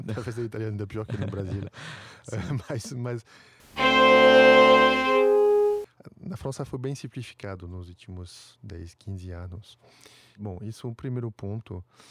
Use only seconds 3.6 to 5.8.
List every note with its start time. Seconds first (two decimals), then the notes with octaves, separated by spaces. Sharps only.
3.76 D2 C4 C5
5.07 G#4